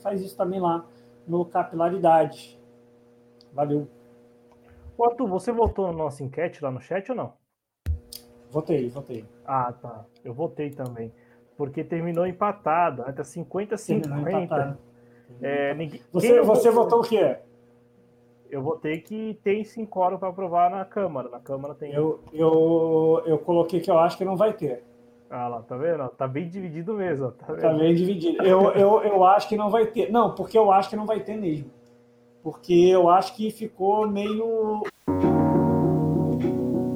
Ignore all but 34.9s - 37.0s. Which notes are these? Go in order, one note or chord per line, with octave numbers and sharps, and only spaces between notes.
F#2
D#3 F#3 A#3
F#2
D#3 F#3 A#3
F#2
D#3 F#3 A#3
F#2
D#3 F#3 A#3
B2
F#3 C#4 F#4
B2
F#3 C#4 F#4